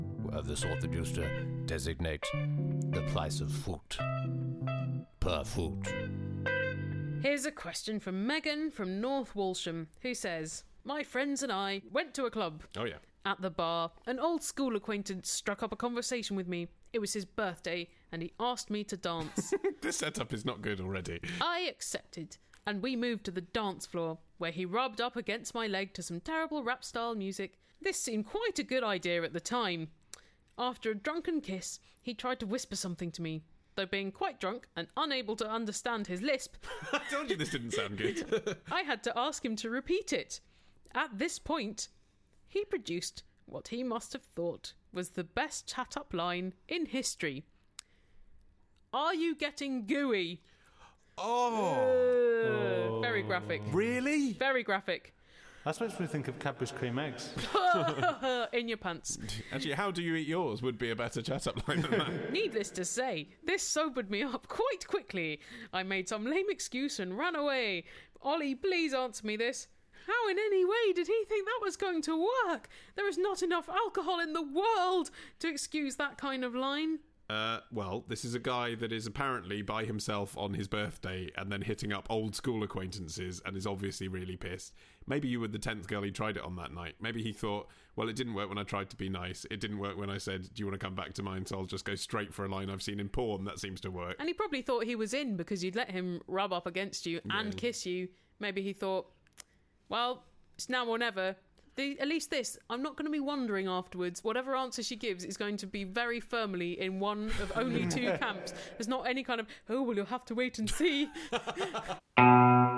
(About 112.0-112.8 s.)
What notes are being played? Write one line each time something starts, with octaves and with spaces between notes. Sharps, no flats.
B2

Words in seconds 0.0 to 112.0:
of the sort that used to designate the price of fruit per fruit. Here's a question from Megan from North Walsham, who says, My friends and I went to a club. Oh, yeah. At the bar, an old school acquaintance struck up a conversation with me. It was his birthday, and he asked me to dance. This setup is not good already. I accepted, and we moved to the dance floor, where he rubbed up against my leg to some terrible rap style music. This seemed quite a good idea at the time. After a drunken kiss, he tried to whisper something to me. Though being quite drunk and unable to understand his lisp, I told you this didn't sound good. I had to ask him to repeat it. At this point, he produced what he must have thought was the best chat up line in history. Are you getting gooey? oh, Uh, Very graphic. really? Very graphic. That makes me think of Cadbury's cream eggs. In your pants. Actually, how do you eat yours would be a better chat up line than that. Needless to say, this sobered me up quite quickly. I made some lame excuse and ran away. Olly, please answer me this. How in any way did he think that was going to work? There is not enough alcohol in the world to excuse that kind of line. Uh, well, this is a guy that is apparently by himself on his birthday and then hitting up old school acquaintances and is obviously really pissed. Maybe you were the 10th girl he tried it on that night. Maybe he thought, well, it didn't work when I tried to be nice. It didn't work when I said, do you want to come back to mine? So I'll just go straight for a line I've seen in porn. That seems to work. And he probably thought he was in because you'd let him rub up against you and kiss you. Maybe he thought, well, it's now or never. The, at least this, I'm not going to be wondering afterwards. Whatever answer she gives is going to be very firmly in one of only two camps. There's not any kind of, oh, well, you'll have to wait and see.